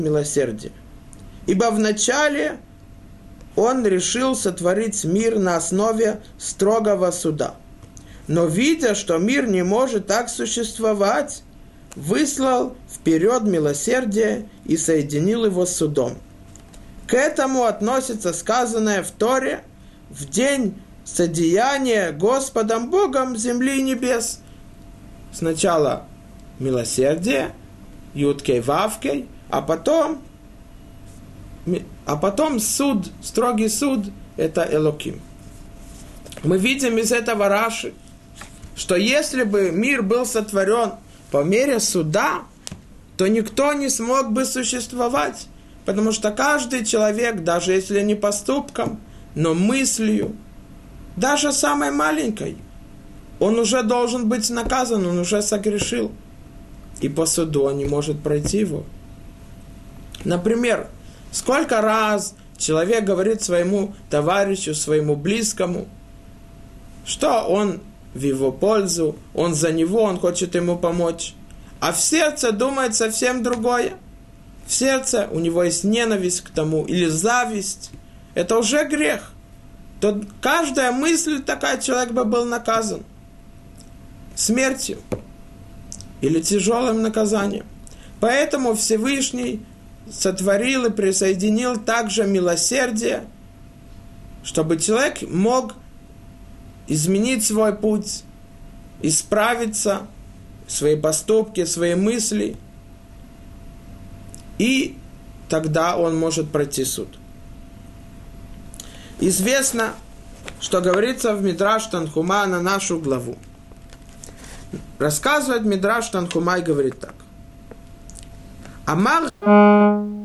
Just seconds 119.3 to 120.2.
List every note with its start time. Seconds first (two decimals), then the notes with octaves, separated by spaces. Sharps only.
119.45 G#3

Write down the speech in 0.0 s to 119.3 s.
милосердие. Ибо вначале он решил сотворить мир на основе строгого суда. Но видя, что мир не может так существовать, выслал вперед милосердие и соединил его с судом. К этому относится сказанное в Торе в день содеяние Господом Богом земли и небес. Сначала милосердие, юткой вавкой, а потом, а потом суд, строгий суд, это Элоким. Мы видим из этого Раши, что если бы мир был сотворен по мере суда, то никто не смог бы существовать, потому что каждый человек, даже если не поступком, но мыслью, даже самой маленькой, он уже должен быть наказан, он уже согрешил. И по суду он не может пройти его. Например, сколько раз человек говорит своему товарищу, своему близкому, что он в его пользу, он за него, он хочет ему помочь. А в сердце думает совсем другое. В сердце у него есть ненависть к тому или зависть. Это уже грех то каждая мысль такая, человек бы был наказан смертью или тяжелым наказанием. Поэтому Всевышний сотворил и присоединил также милосердие, чтобы человек мог изменить свой путь, исправиться, свои поступки, свои мысли, и тогда он может пройти суд. Известно, что говорится в Мидраш Танхума на нашу главу. Рассказывает Мидраш Танхума и говорит так. Амар